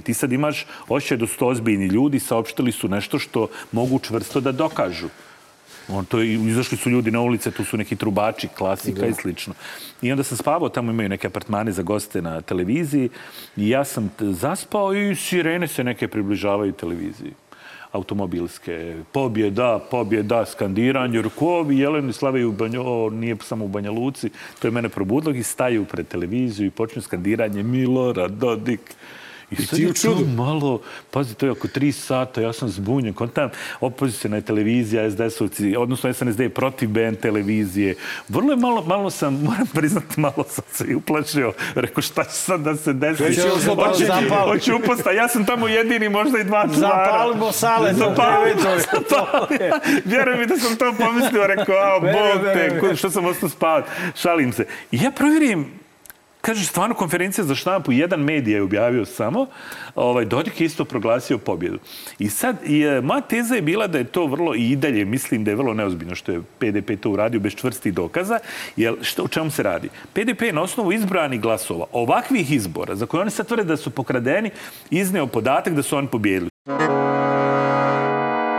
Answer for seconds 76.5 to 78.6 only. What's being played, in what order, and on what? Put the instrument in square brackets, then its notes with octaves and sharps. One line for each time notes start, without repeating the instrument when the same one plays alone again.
[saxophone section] C#3 [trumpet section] A#3 D#4 G#4 B4 F#5
[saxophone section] D#3
C#3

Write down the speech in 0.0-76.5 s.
I ti sad imaš ošće da su to ozbiljni ljudi, saopštili su nešto što mogu čvrsto da dokažu. On to izašli su ljudi na ulice, tu su neki trubači, klasika da. i slično. I onda sam spavao, tamo imaju neke apartmane za goste na televiziji i ja sam zaspao i sirene se neke približavaju televiziji automobilske. Pobjeda, pobjeda, skandiranje, rukovi, Jeleni Slave u Banjo, o, nije samo u Banja Luci, to je mene probudilo i staju pred televiziju i počnu skandiranje Milora, Dodik. I, I sad je to malo, pazi, to je oko tri sata, ja sam zbunjen. Kontam, opozicijna je televizija, SDS-ovci, odnosno SNSD je protiv BN televizije. Vrlo je malo, malo sam, moram priznati, malo sam se i uplašio. Rekao, šta će sad da se desi? Hoće, hoće uposta. Ja sam tamo jedini, možda i dva čuvara. Zapalimo sale. Zapalimo, zapalimo. Vjerujem mi da sam to pomislio. Rekao, a, bog te, što sam ostao spavati. Šalim se. I ja provjerim Kaže, stvarno konferencija za štampu, jedan medij je objavio samo, ovaj, Dodik je isto proglasio pobjedu. I sad, i, e, moja teza je bila da je to vrlo, i dalje mislim da je vrlo neozbiljno što je PDP to uradio bez čvrstih dokaza, jer što, o čemu se radi? PDP je na osnovu izbranih glasova, ovakvih izbora, za koje oni sad tvrde da su pokradeni, izneo podatak da su oni pobjedili.